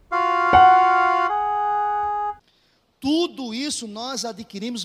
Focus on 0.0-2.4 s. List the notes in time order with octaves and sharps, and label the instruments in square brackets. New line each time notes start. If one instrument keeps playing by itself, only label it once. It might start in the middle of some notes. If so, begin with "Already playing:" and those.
[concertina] F4 F#4 F5
[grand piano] F#5
[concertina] G#4